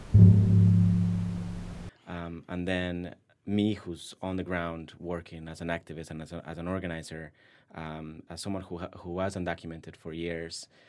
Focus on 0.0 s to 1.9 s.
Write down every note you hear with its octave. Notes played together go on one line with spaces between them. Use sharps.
G#2 F3